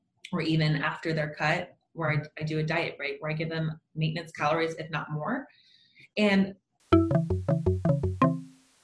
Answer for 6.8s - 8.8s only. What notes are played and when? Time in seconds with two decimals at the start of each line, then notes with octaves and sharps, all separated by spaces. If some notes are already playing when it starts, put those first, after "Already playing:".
6.92 F#2 E4
7.11 C#3 E3
7.30 F#2
7.49 C#3 E3
7.66 F#2
7.85 C#3 E3
8.03 F#2
8.22 C#3 E3 C4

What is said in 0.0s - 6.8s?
or even after their cut, where I, I do a diet break where I give them maintenance calories, if not more. And